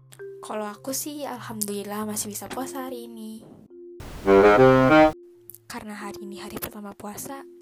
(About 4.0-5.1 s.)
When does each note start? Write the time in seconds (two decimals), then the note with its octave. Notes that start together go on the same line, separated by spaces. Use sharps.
4.25 G2
4.42 G#2
4.58 C3
4.90 D#3